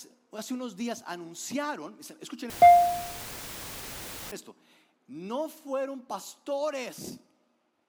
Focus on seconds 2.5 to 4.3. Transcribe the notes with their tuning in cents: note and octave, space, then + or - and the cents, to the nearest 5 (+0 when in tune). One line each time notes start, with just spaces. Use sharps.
F5 +5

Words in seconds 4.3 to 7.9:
esto, no fueron pastores